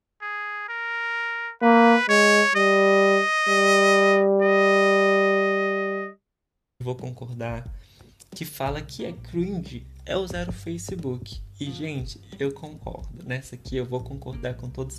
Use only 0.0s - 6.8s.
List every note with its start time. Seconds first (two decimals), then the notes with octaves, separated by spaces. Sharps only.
0.22 G#4
0.69 A#4
1.62 A#3 B4
2.09 G#3 C#5
2.55 G3 D#5
3.48 G3
4.42 D#5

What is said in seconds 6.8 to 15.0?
vou concordar, que fala que é cringe é usar o Facebook. E, gente, eu concordo. Nessa aqui eu vou concordar com todas